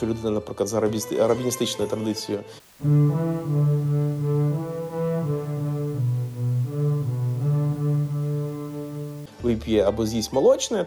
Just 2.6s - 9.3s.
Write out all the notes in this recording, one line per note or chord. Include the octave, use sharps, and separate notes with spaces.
D3
E3
D3
D3
D3
E3
E3
D3
D3
B2
B2
D3
B2
D3
D3
D3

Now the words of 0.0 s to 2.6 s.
людина, наприклад, за арабіністичною традицією